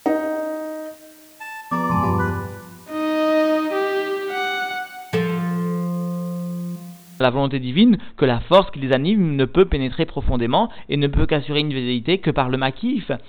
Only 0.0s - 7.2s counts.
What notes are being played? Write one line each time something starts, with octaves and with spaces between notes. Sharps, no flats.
D#4
A5
F3 B3 G#4 D5 A#5 D6
E1 F2 G#2 F3 G#5 A5 C6
E1 G2 F3 G4 F5 A5 B5
B4
D#4 D#5
G4
F#5
F3 A4